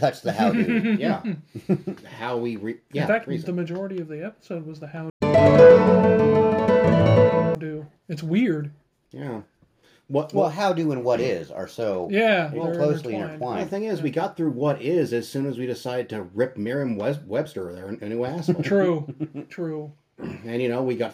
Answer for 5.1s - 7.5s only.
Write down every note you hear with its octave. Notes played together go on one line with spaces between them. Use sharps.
D3 D5
D3 E5
C#5
A3 B4
F#3 A4
A3
A3
D3
A3
A3
C#5
A3 B4
E3 C#5
D5
A2
C#5
A3 B4
E3